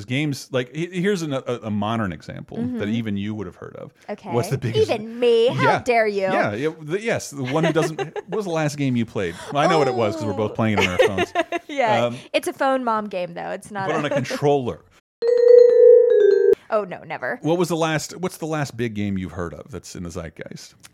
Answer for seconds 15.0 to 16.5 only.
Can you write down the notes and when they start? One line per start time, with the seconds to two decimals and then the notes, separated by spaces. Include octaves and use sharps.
15.22 A#4
15.28 B4
15.37 A#4
15.48 B4
15.58 A#4
15.70 A4
16.10 G#4
16.20 G4
16.31 A#4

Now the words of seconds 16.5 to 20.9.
oh no, never. What was the last? What's the last big game you've heard of that's in the zeitgeist?